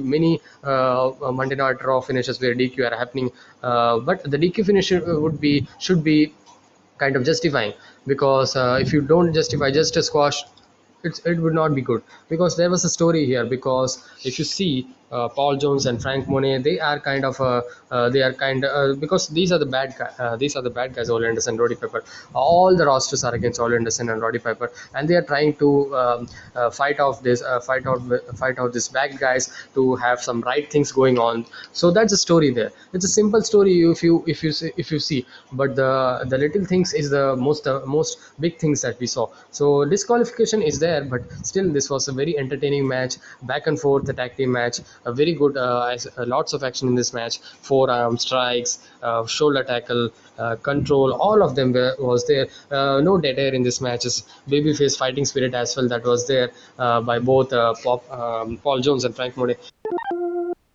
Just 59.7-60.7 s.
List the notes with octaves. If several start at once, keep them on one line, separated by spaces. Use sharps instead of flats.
A4
F4
A#5
G5
F4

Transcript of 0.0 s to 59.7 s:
many uh, monday night raw finishes where dq are happening uh, but the dq finish would be should be kind of justifying because uh, if you don't justify just a squash it's, it would not be good because there was a story here because if you see uh, Paul Jones and Frank Monet they are kind of uh, uh, they are kind of uh, because these are the bad guys uh, these are the bad guys Ole Anderson Roddy Piper. All the rosters are against Ole Anderson and Roddy Piper and they are trying to um, fight off this fight out fight out this bad guys to have some right things going on. So that's the story there. It's a simple story if you if you see, if you see. But the the little things is the most most big things that we saw. So disqualification is there but still this was a very entertaining match back and forth the tag team match a very good uh, uh, lots of action in this match. Forearm strikes uh, shoulder tackle control all of them were, was there. No dead air in this match. Matches babyface fighting spirit as well that was there by both Pop, um, Paul Jones and Frank Monet.